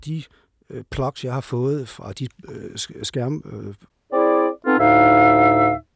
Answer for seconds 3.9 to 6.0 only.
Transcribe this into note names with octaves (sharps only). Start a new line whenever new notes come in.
C4 E4 G#4 D5
B3 C4 D#4 F4 A4
D2 A2 D#4 E5 F5